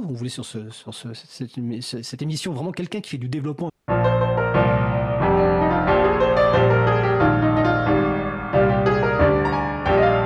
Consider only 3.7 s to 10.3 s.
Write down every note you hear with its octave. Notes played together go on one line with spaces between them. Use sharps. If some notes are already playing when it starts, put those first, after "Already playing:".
A#1 A#2 F3
C5
C5
A#4
C2 A#2 F3
F1 F2 C3 G3
D4
D#4
F4
A#1 A#2 F3 G4
G#4
C5
D5
A#1 A#2 G3 C5
A#4
G#4
G4
A#1 G#2 D#3 F4
D#4
D#4
F4
G#1 G#2 G3
C2 A#2 G3 F4
G4
G#4
A#4
D2 D3 G3 D5
A#5
G#5
A#1 A#2 G3 G5
D#5
F5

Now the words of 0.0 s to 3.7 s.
On voulait sur, ce, sur ce, cette, cette- émission vraiment quelqu'un qui fait du développement